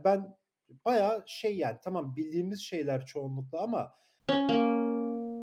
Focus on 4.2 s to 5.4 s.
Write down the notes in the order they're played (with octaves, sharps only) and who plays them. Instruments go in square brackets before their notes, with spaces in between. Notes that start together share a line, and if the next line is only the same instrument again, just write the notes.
[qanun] C#4
A#3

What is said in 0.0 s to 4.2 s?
ben bayağı şey yani tamam bildiğimiz şeyler çoğunlukla ama